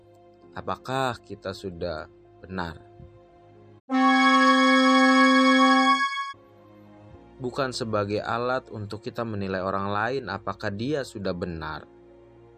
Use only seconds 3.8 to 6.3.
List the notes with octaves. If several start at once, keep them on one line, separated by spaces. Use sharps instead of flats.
C4 C#6 G#6